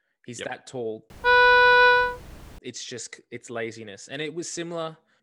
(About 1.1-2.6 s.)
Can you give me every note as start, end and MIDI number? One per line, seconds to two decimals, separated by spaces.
1.25 2.14 71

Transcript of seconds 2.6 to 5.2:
It's just it's laziness, and it was similar